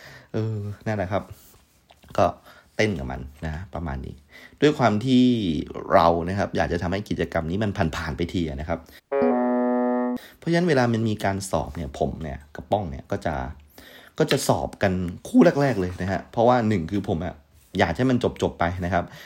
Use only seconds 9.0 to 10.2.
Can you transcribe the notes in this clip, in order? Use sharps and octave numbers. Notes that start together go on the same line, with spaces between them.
C#3
B3
B2